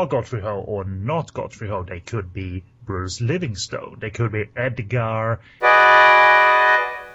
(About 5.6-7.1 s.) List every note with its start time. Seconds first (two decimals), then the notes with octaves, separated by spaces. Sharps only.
5.63 F#4 G#4 B4 D5 D#5